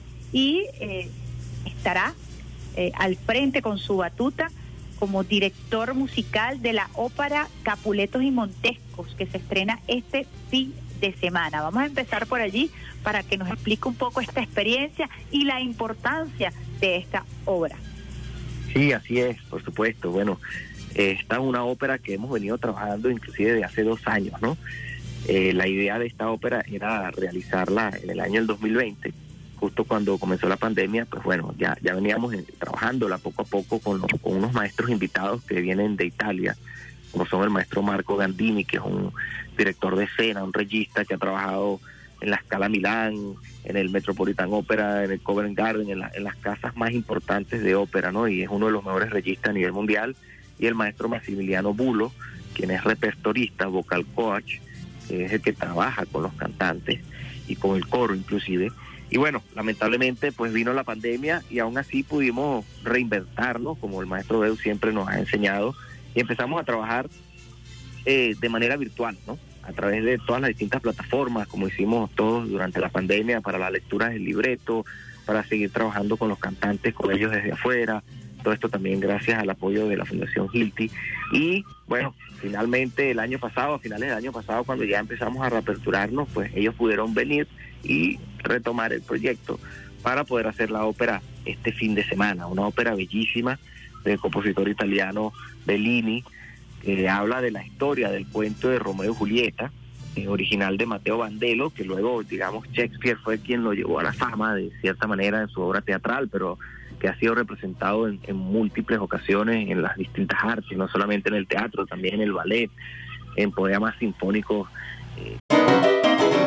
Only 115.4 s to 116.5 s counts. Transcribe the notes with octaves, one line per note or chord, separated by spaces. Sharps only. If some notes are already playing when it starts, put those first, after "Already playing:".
G#3 B3 D4 D#4 A#4 B4
F3 F#3 C#4 F#4 B4
G4 B4 D#5 E5
A#3 C4 D#4 D#5
F#3 B3 D4 E4 G#4 B4
D#3 F#3 G3 C4 D4